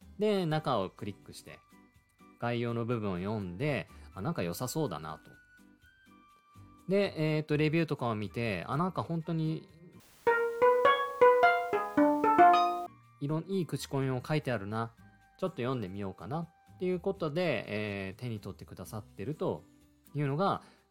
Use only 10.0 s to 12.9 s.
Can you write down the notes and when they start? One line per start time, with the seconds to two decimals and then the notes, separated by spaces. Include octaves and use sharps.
10.27 A#4
10.62 B4
10.85 C#5
11.21 B4
11.43 F5
11.73 G#4
11.97 D4
12.24 A4
12.38 F4
12.54 D#6